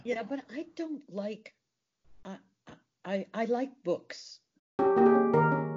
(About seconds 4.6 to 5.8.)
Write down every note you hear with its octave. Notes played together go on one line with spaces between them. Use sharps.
C#4 G4
A#3 G4
G#4
C#4
D#3 A#4
C#4